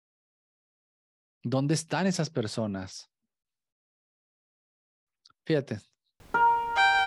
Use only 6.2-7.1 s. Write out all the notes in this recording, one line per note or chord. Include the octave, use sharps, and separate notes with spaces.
A#4
G5